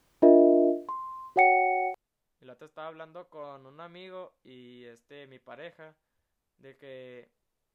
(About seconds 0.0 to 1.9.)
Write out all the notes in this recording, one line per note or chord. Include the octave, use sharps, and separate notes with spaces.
D4 F4 A#4 D#5 E5
C6
F#4 C#5 F#5 G5 C#7